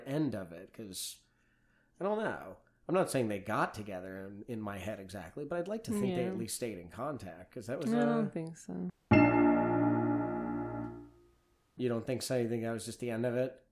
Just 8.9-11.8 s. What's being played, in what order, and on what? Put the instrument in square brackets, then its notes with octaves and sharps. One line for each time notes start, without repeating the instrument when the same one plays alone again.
[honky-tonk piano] A#1 D4 D#4 C7 E7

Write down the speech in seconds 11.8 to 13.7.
you don't think so? You think that was just the end of it?